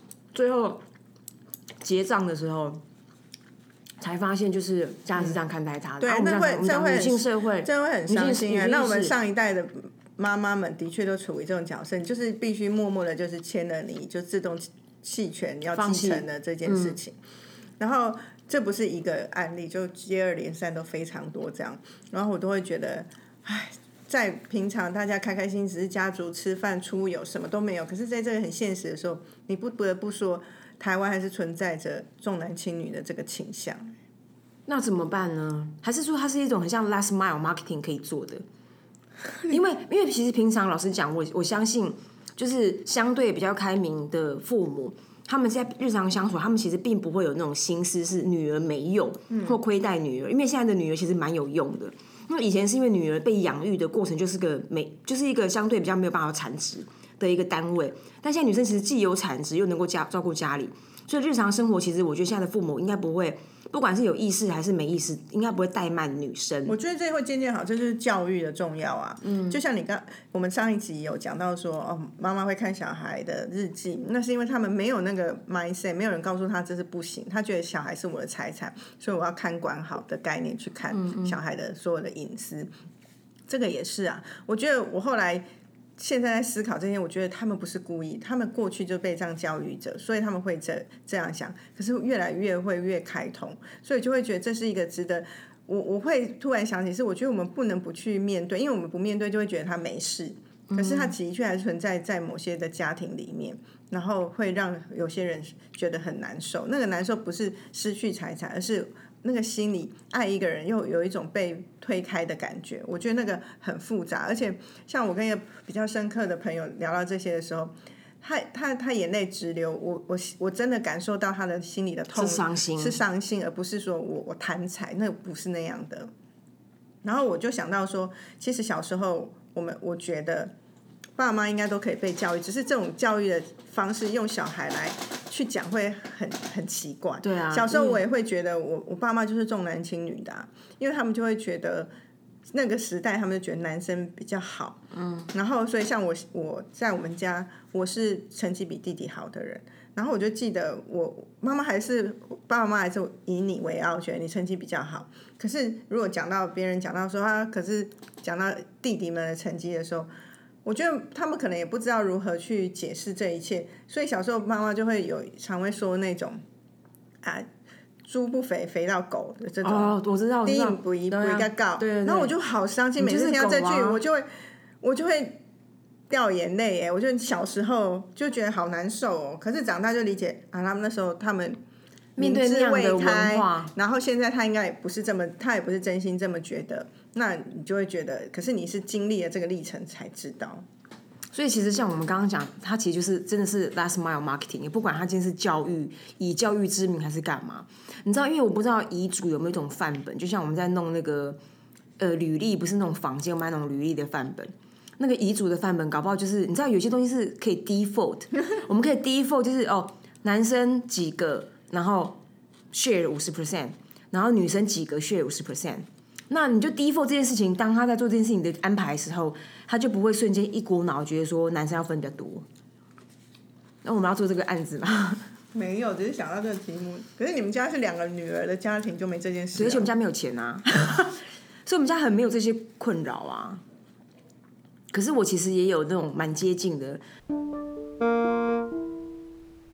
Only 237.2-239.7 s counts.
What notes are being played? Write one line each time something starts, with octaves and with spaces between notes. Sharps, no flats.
D4
D5
A4
A#3 A#4
F4
A#4
E4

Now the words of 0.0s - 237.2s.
最后结账的时候，才发现就是家人是这样看待他的。对，那会这会女性社会，这会很伤心啊。那我们上一代的妈妈们的确都处于这种角色，就是必须默默的，就是签了你就自动弃权要继承的这件事情。然后这不是一个案例，就接二连三都非常多这样，然后我都会觉得，唉，在平常大家开开心，只是家族吃饭出游，什么都没有。可是在这个很现实的时候，你不得不说，台湾还是存在着重男轻女的这个倾向。那怎么办呢？还是说它是一种很像 last mile marketing 可以做的？因为 因为其实平常老实讲，我我相信就是相对比较开明的父母。他们在日常相处，他们其实并不会有那种心思是女儿没用或亏待女儿，因为现在的女儿其实蛮有用的。那以前是因为女儿被养育的过程就是个没，就是一个相对比较没有办法产值的一个单位，但现在女生其实既有产值又能够家照顾家里，所以日常生活其实我觉得现在的父母应该不会。不管是有意识还是没意识，应该不会怠慢女生。我觉得这会渐渐好，这就是教育的重要啊。嗯，就像你刚我们上一集有讲到说，哦，妈妈会看小孩的日记，那是因为他们没有那个 mindset，没有人告诉他这是不行，他觉得小孩是我的财产，所以我要看管好的概念去看 小孩的所有的隐私。这个也是啊，我觉得我后来。现在在思考这些，我觉得他们不是故意，他们过去就被这样教育着，所以他们会这这样想。可是越来越会越开通，所以就会觉得这是一个值得我我会突然想起，是我觉得我们不能不去面对，因为我们不面对就会觉得他没事。可是他的确还存在在某些的家庭里面，然后会让有些人觉得很难受。那个难受不是失去财产，而是。那个心里爱一个人，又有一种被推开的感觉，我觉得那个很复杂。而且，像我跟一个比较深刻的朋友聊到这些的时候，他他他眼泪直流，我我我真的感受到他的心里的痛，是伤心，是伤心，而不是说我我贪财，那不是那样的。然后我就想到说，其实小时候我们我觉得爸妈应该都可以被教育，只是这种教育的方式用小孩来。去讲会很很奇怪，对啊。小时候我也会觉得我我爸妈就是重男轻女的，因为他们就会觉得那个时代他们就觉得男生比较好，嗯，然后所以像我我在我们家我是成绩比弟弟好的人，然后我就记得我妈妈还是爸爸妈妈还是以你为傲，觉得你成绩比较好。可是如果讲到别人讲到说啊，可是讲到弟弟们的成绩的时候，我觉得他们可能也不知道如何去解释这一切，所以小时候妈妈就会有常会说那种啊。猪不肥，肥到狗的这种。哦，我知道，我知道。不一不应该告。对对。然后我就好伤心，每次听到这句，我就会我就会掉眼泪。哎，我就小时候就觉得好难受哦。可是长大就理解啊，他们那时候他们面对那样的文化，然后现在他应该也不是这么，他也不是真心这么觉得。那你就会觉得，可是你是经历了这个历程才知道。所以其实像我们刚刚讲，他其实就是真的是 last mile marketing，也不管他今天是教育以教育之名还是干嘛，你知道？因为我不知道遗嘱有没有一种范本，就像我们在弄那个呃履历，不是那种房间买那种履历的范本，那个遗嘱的范本，搞不好就是你知道有些东西是可以 default，我们可以 default 就是哦 男生几个，然后 share 五十 percent，然后女生几个 share 五十 percent。那你就 default 这件事情，当他在做这件事情的安排的时候，他就不会瞬间一股脑觉得说男生要分比较多。那我们要做这个案子吗？没有，只是想到这个题目。可是你们家是两个女儿的家庭，就没这件事。而且我们家没有钱啊，所以我们家很没有这些困扰啊。可是我其实也有那种蛮接近的、